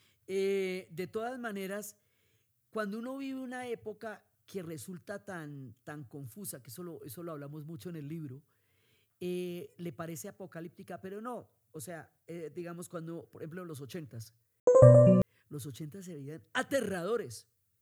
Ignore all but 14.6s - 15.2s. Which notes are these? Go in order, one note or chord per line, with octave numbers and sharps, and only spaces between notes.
B4
C5
B2 D5
D5
F#3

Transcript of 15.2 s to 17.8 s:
los ochentas se veían aterradores,